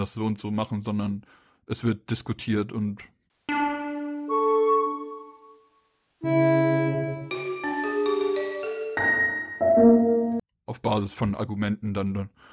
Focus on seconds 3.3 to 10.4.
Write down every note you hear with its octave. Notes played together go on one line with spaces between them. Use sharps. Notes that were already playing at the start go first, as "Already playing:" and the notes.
D4
A4 C#6
C#3 E4
F#4
D4
G#4
G4
G4
D5
A4
A#6
E5
A#3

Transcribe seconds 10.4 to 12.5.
auf Basis von Argumenten dann,